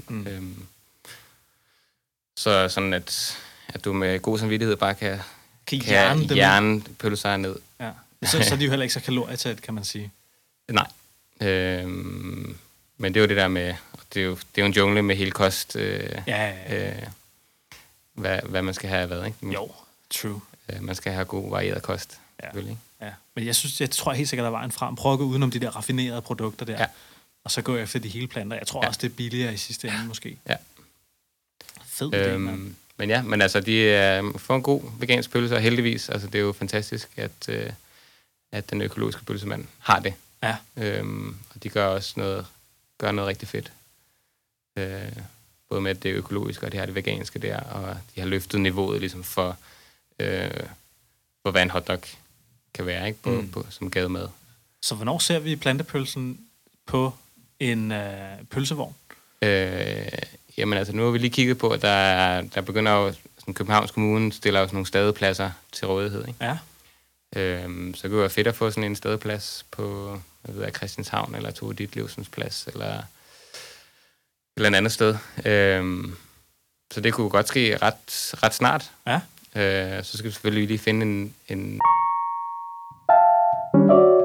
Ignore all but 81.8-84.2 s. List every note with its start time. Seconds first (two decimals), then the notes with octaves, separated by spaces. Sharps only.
81.81 A#5 C#6
83.09 E5 F5 G5 A5
83.74 D#3 G3 C#4 D4
83.89 F#4 C#5 D5 E5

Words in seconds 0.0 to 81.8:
Mm. Øhm, så sådan, at, at du med god samvittighed bare kan, Kan kan hjerne dem? hjerne pølser ned. Ja. Så, så er de jo heller ikke så kalorietæt, kan man sige. Nej. Øhm, men det er jo det der med, det er jo, det er jo en jungle med hele kost, øh, Ja, ja, ja. øh, hvad, hvad man skal have hvad, ikke? Jo, true. Øh, man skal have god varieret kost, Ja. selvfølgelig. Ja. Men jeg synes, jeg tror helt sikkert, der er vejen frem. Prøv at gå udenom de der raffinerede produkter der. Ja. Og så gå efter de hele planter. Jeg tror Ja. også, det er billigere i sidste ende, måske. Ja. Fed idé. Øhm, men ja, men altså, de øh, får en god vegansk pølse, og heldigvis, altså det er jo fantastisk, at, øh, at den økologiske pølsemand har det. Ja. Øhm, og de gør også noget, gør noget rigtig fedt. Øh, både med at det er økologiske, og det har det veganske der, og de har løftet niveauet ligesom for, øh, for hvad en hotdog kan være, ikke? På, mm. på, som gademad. Så hvornår ser vi plantepølsen på en øh, pølsevogn? Øh, jamen altså, nu har vi lige kigget på, at der, er- der begynder jo, sådan Københavns Kommune stiller jo sådan nogle stadepladser til rådighed, ikke? Ja. Øhm, så det kunne være fedt at få sådan en stedplads på, jeg ved, Christianshavn, eller Tove Ditlevsens plads, eller eller et andet sted. Øhm, så det kunne godt ske ret, ret snart. Ja. Øh, så skal vi selvfølgelig lige finde en, en,